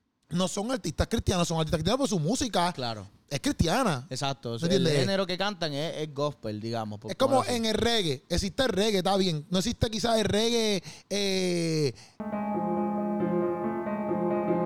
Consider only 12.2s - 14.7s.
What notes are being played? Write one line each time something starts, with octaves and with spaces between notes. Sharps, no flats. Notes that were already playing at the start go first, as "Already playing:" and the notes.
Already playing: G#3 A3
G#3
F3
G#3
G#3
F3
G#3
A3
G#3
F3
G#3
F3